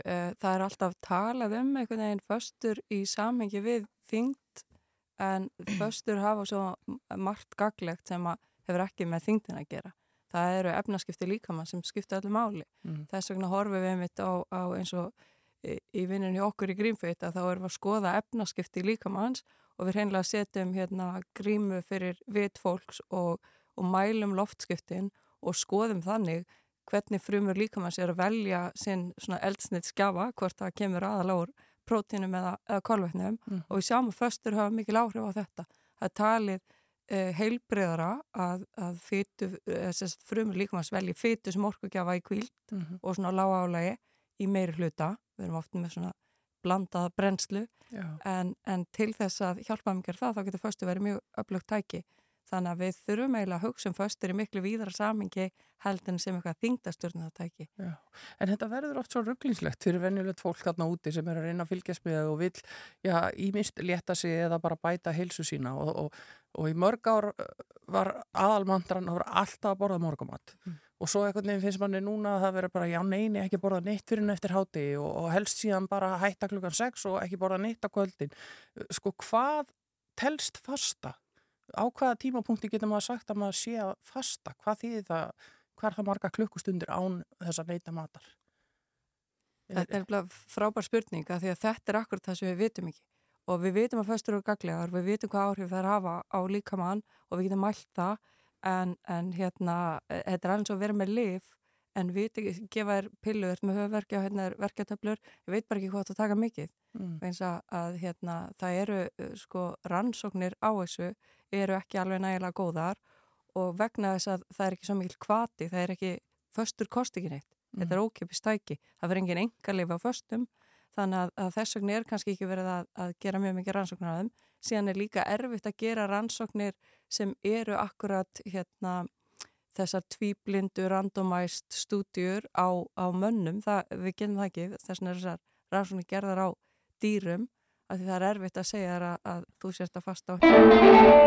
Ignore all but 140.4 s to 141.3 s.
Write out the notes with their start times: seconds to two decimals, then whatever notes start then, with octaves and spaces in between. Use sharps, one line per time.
140.43 E4
140.49 A#2 D4
140.53 A3
140.71 F4
140.82 A#2 G4
140.85 A3
140.92 A4
141.03 D4